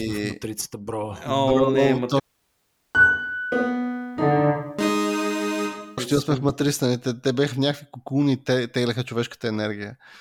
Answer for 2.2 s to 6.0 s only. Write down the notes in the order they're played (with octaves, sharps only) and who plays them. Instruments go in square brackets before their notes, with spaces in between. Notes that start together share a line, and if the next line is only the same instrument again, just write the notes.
[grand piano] F#6
[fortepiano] B3
[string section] D3 [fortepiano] D#4
[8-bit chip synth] G#3 D#4 D#6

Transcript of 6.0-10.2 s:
Точно сме в матрицата, нали? Те, те бяха някакви кукуни, те теглеха човешката енергия.